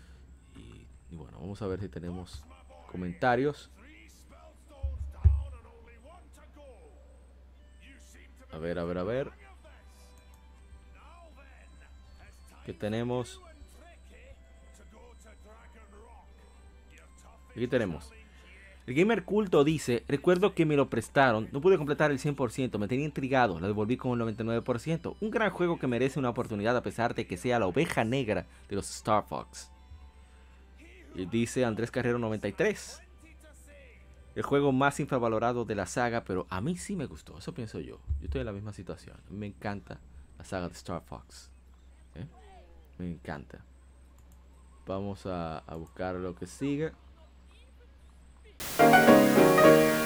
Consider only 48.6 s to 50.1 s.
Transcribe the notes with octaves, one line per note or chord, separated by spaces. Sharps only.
D#3 A#3 C#4 F5
F#5
C#3 G#3 B3 D#4 C#5
D#3 F#3 C#4
D#5
D#3 A#3 D#4 C#5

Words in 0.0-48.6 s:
Y, y, bueno, vamos a ver si tenemos comentarios. A ver, a ver, a ver. que tenemos. Aquí tenemos. El gamer culto dice, recuerdo que me lo prestaron, no pude completar el 100%, me tenía intrigado, lo devolví con el 99%. Un gran juego que merece una oportunidad a pesar de que sea la oveja negra de los Star Fox. Dice Andrés Carrero 93. El juego más infravalorado de la saga, pero a mí sí me gustó, eso pienso yo. Yo estoy en la misma situación, me encanta la saga de Star Fox. ¿Eh? Me encanta. Vamos a, buscar lo que sigue.